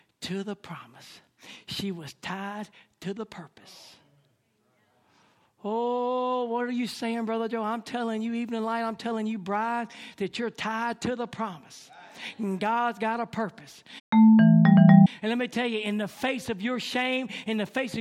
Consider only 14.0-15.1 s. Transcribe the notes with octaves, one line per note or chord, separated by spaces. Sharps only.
A3
E3
G3
E3
G3